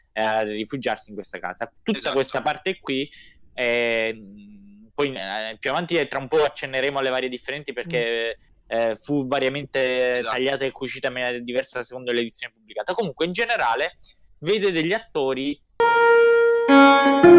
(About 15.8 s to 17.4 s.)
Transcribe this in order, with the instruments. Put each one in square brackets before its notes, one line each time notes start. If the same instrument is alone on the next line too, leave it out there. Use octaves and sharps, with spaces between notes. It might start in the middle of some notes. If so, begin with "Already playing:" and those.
Already playing: [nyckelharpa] A#4
C#4
[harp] F4